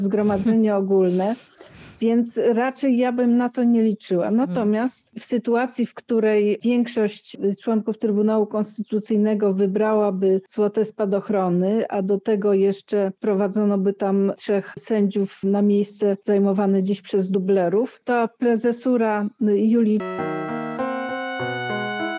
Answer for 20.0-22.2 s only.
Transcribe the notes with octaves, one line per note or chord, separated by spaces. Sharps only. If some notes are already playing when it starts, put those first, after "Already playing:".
Already playing: F#3 E5
D#3
A#3
C4 F#5
C4
B2
G#3
E4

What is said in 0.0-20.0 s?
Zgromadzenie Ogólne więc raczej ja bym na to nie liczyła. Hmm. Natomiast w sytuacji, w której większość członków Trybunału Konstytucyjnego wybrałaby złote spadochrony, a do tego jeszcze prowadzono by tam trzech sędziów na miejsce zajmowane dziś przez dublerów, to prezesura Julii